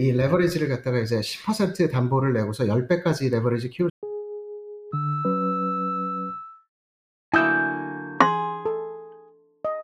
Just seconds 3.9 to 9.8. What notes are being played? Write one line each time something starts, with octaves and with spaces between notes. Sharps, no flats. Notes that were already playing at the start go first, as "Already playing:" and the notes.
G#4
D3 E6
F#3 C#4 B4
D3 F#3 A#3 E4 G#5 D#6 E6 G6
G#4 C6
A4
D#5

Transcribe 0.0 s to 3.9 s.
이 레버리지를 갖다가 이제 10% 담보를 내고서 10배까지 레버리지 키울